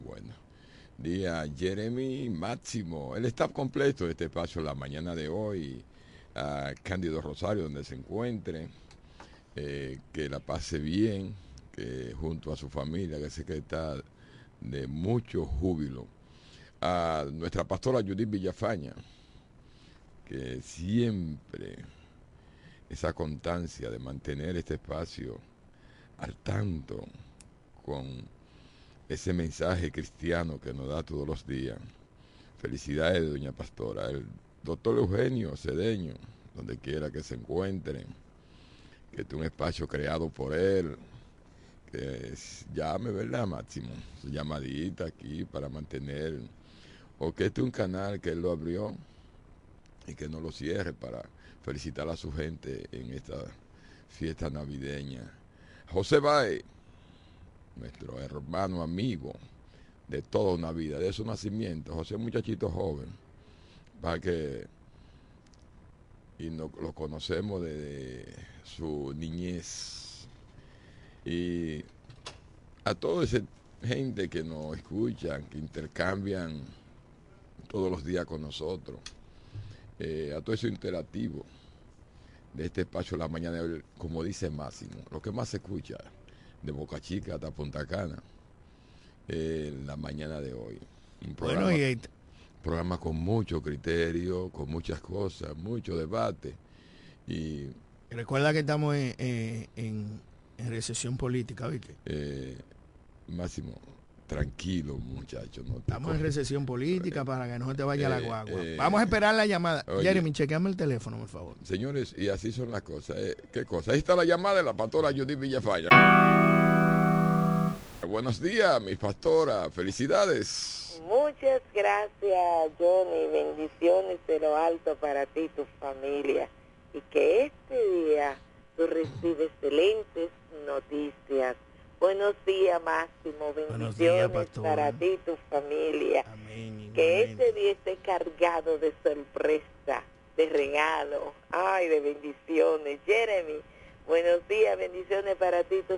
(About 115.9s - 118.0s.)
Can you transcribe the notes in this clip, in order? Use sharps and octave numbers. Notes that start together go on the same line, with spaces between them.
E3 G3 B3 E4 F#4